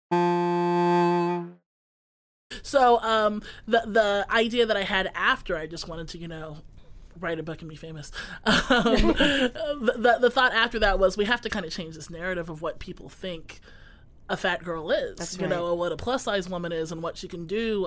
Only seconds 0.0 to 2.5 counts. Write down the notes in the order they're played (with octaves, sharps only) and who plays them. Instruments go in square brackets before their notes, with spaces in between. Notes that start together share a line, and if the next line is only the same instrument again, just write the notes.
[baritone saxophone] F3